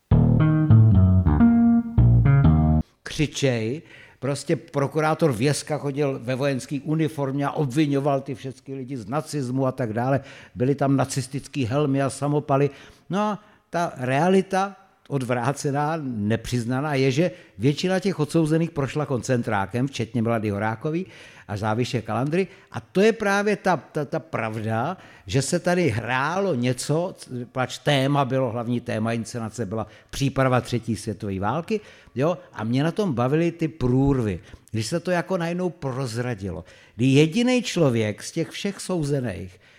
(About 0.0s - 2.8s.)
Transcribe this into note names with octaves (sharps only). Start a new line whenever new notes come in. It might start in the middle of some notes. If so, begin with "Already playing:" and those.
D#1
D#3
A2
F#2
D2
A#3
A#1
C#3
D#2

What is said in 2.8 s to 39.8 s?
křičej, prostě prokurátor Věska chodil ve vojenské uniformě a obvinoval ty všechny lidi z nacismu a tak dále. Byly tam nacistické helmy a samopaly. No a ta realita odvrácená, nepřiznaná, je, že většina těch odsouzených prošla koncentrákem, včetně Mladý Horákový a Záviše Kalandry. A to je právě ta, ta, ta pravda, že se tady hrálo něco, pač téma bylo, hlavní téma inscenace byla příprava třetí světové války, jo, a mě na tom bavily ty průrvy, když se to jako najednou prozradilo. Jediný člověk z těch všech souzených,